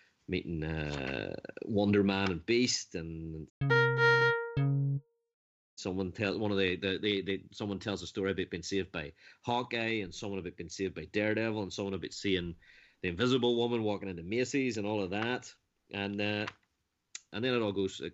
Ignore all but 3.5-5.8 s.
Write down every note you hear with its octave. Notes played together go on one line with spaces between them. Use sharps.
C#3
C3 A#4
A#4
C#3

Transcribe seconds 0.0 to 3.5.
meeting uh, Wonder Man and Beast, and